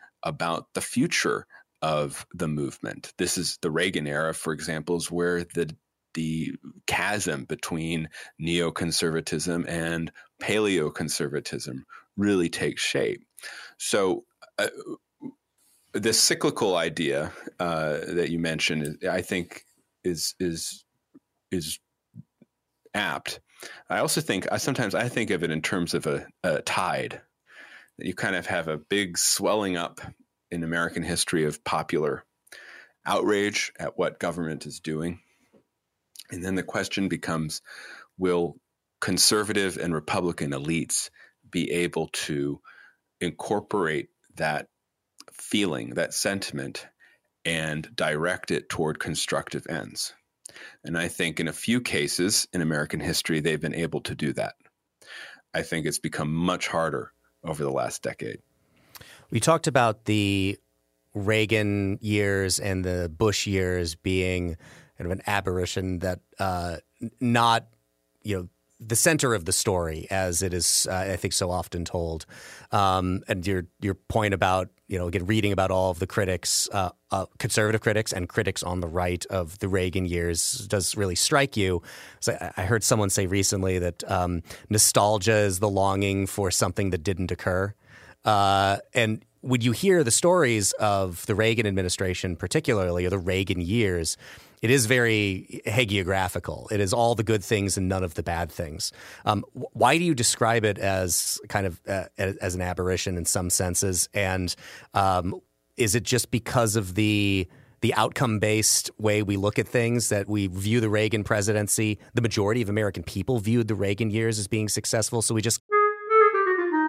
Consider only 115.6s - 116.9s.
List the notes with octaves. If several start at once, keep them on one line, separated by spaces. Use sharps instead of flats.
G#4
A4
G#4
G4
F#4
F4
D#4